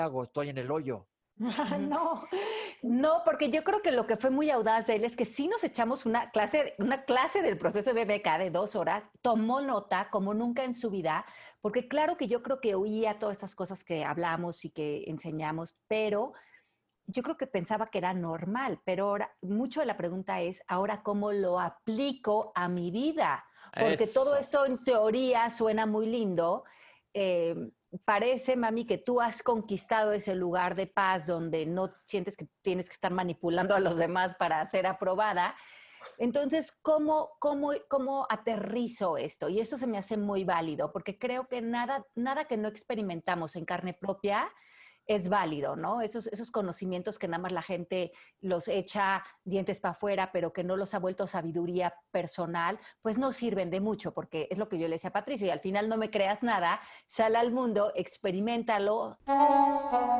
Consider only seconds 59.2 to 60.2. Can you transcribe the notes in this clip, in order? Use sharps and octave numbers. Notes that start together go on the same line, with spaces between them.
C#4
D4
C#4
B3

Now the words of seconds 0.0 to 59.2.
hago? Estoy en el hoyo. no, no, porque yo creo que lo que fue muy audaz de él es que sí nos echamos una clase, una clase del proceso de BBK de dos horas, tomó nota como nunca en su vida, porque claro que yo creo que oía todas estas cosas que hablamos y que enseñamos, pero yo creo que pensaba que era normal, pero ahora mucho de la pregunta es, ahora cómo lo aplico a mi vida, porque todo esto en teoría suena muy lindo. Eh, parece, mami, que tú has conquistado ese lugar de paz donde no sientes que tienes que estar manipulando a los demás para ser aprobada. Entonces, ¿cómo, cómo, cómo aterrizo esto? Y eso se me hace muy válido, porque creo que nada, nada que no experimentamos en carne propia es válido, ¿no? Esos, conocimientos que nada más la gente los echa dientes para afuera, pero que no los ha vuelto sabiduría personal, pues no sirven de mucho, porque es lo que yo le decía a Patricio, y al final no me creas nada, sal al mundo, experimentalo,